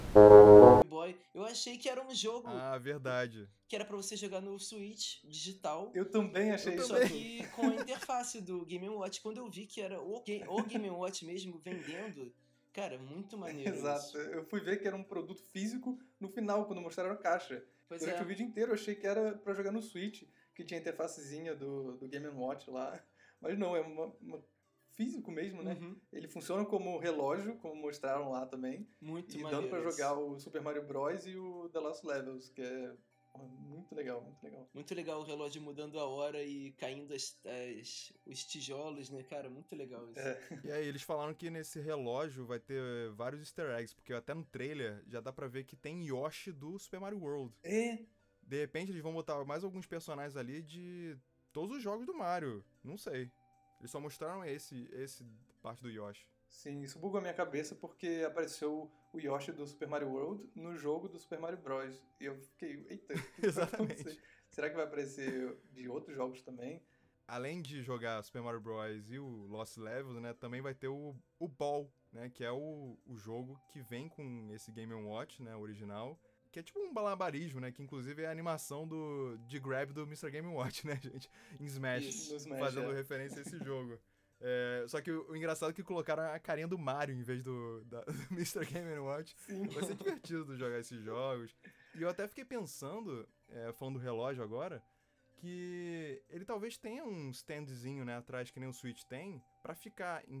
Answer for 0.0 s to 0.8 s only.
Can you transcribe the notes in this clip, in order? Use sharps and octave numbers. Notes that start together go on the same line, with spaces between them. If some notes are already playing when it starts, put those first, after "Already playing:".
G#2
G#2
G#2
B2